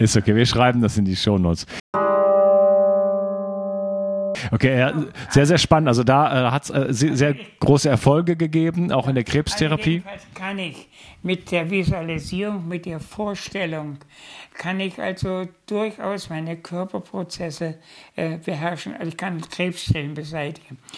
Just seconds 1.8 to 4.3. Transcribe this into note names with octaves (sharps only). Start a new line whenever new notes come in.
G3 G#3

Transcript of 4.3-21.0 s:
Okay, ja, sehr, sehr spannend. Also da äh, hat es äh, sehr, sehr, große Erfolge gegeben, auch in der Krebstherapie. Also kann ich mit der Visualisierung, mit der Vorstellung, kann ich also durchaus meine Körperprozesse äh, beherrschen. Also ich kann Krebszellen beseitigen.